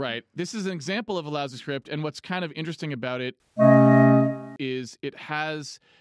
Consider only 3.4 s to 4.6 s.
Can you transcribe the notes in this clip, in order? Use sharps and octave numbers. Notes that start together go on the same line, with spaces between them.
C3 A3 C#4 D#5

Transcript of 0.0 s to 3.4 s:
Right. This is an example of a lousy script, and what's kind of interesting about it